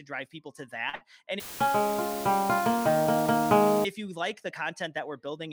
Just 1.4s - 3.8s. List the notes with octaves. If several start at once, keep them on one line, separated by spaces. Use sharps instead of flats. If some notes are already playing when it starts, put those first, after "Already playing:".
C#4
G#3
F4
G3
F4
A#3
D#3
A#3
A#3
G#3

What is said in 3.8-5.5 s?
if you like the content that we're building